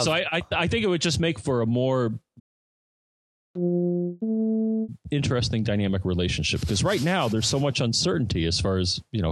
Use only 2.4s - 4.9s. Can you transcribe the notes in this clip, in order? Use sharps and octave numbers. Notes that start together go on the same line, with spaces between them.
F3
A3